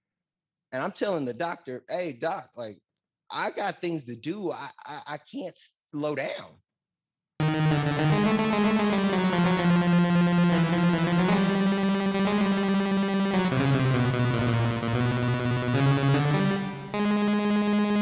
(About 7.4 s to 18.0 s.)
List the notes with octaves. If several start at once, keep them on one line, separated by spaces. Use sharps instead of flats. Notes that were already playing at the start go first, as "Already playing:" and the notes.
Already playing: D#3
D3
D3
D#3
G#3
A3
A3
G#3
A3
G#3
G3
F#3
F3
F#3
F3
E3
F3
E3
F3
F#3
G#3
G3
G3
G#3
G3
F#3
C3
C#3
C3
B2
B2
A#2
B2
A#2
A#2
B2
C#3
D3
G3
G#3